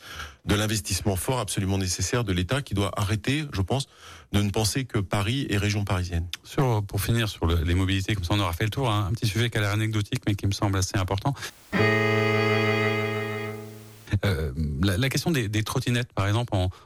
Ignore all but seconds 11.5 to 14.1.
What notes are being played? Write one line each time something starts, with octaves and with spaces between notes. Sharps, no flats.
A2 G#4